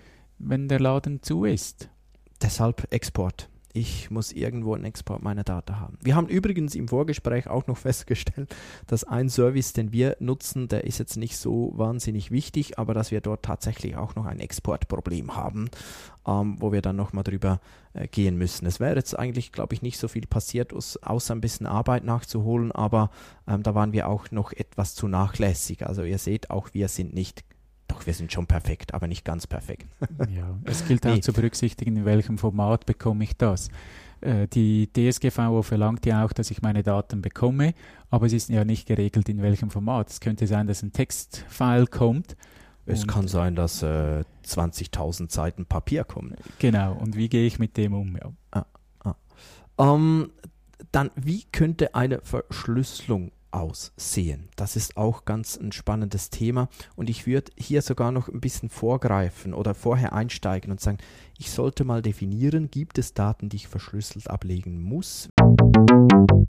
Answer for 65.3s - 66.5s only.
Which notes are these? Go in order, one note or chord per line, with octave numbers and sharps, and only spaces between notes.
A#1
A#1
A2
B2
G2
G1